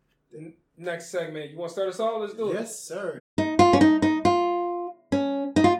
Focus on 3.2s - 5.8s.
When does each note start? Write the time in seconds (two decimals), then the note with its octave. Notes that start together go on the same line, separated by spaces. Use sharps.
3.38 D#4
3.59 F4
3.73 C#4
3.81 D#4
4.02 D#4
4.25 F4
5.12 C#4
5.56 D#4
5.64 F4